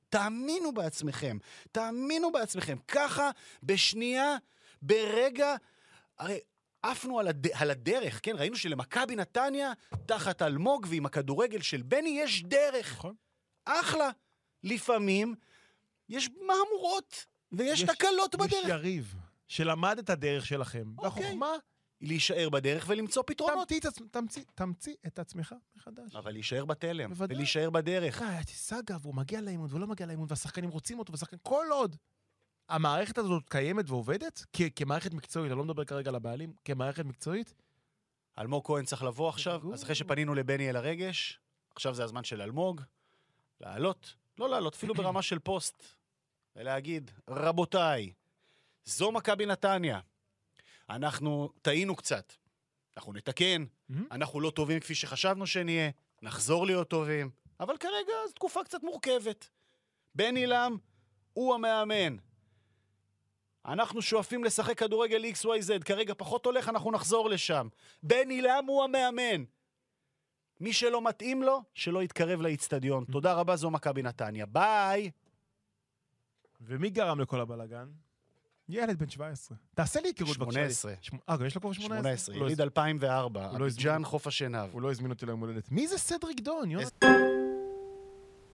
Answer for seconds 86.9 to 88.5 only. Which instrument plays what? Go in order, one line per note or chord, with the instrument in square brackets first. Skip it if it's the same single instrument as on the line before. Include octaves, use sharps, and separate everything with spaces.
[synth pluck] C4 C5 G#6 [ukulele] G4